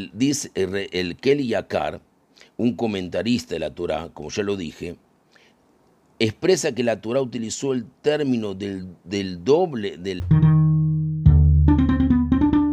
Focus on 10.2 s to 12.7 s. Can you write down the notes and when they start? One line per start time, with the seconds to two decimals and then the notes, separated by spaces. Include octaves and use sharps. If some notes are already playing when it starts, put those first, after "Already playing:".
Already playing: F2
10.31 D#3
10.42 D#3
11.26 D#2 D3
11.68 D4
11.78 C4
11.89 C4
12.00 C4
12.10 B3
12.32 C4
12.41 D4
12.53 D4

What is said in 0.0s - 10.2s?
dice el, Kelly Yakar, un comentarista de la Torah, como ya lo dije, expresa que la Torah utilizó el término del, doble,